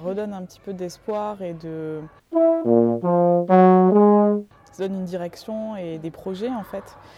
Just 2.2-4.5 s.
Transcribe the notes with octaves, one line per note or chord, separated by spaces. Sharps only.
E4
A#2
F3
F#3
G#3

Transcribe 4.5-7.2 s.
ça donne une direction et des projets en fait.